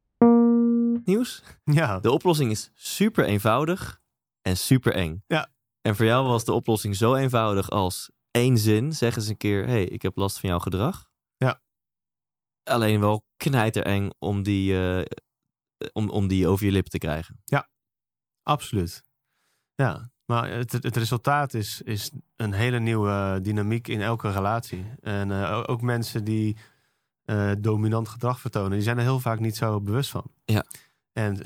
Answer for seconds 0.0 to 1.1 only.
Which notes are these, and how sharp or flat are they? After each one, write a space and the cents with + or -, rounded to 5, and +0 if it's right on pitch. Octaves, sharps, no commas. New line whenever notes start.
A#3 +15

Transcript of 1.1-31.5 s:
nieuws. Ja, De oplossing is super eenvoudig en super eng. Ja. En voor jou was de oplossing zo eenvoudig als één zin. Zeg eens een keer, hey, ik heb last van jouw gedrag. Ja. Alleen wel knijtereng om die, eh, om, om die over je lippen te krijgen. Absoluut. Ja, maar het, het resultaat is, is een hele nieuwe dynamiek in elke relatie. En eh, ook mensen die eh, dominant gedrag vertonen, die zijn er heel vaak niet zo bewust van. Ja. En